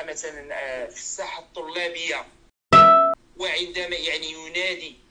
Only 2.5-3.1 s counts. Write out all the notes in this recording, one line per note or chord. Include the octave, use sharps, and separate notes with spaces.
E5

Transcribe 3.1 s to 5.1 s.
وعندما يعني ينادي